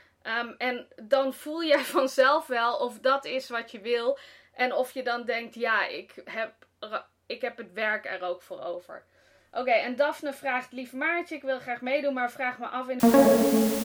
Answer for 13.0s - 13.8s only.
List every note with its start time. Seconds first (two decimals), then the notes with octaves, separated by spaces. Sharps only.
13.03 A#3
13.14 C#4
13.25 A3